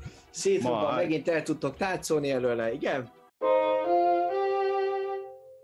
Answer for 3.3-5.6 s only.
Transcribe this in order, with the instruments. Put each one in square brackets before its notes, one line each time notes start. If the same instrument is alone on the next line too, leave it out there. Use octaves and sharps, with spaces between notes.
[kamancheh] D#4 [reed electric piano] A4 C5
[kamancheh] F4
G4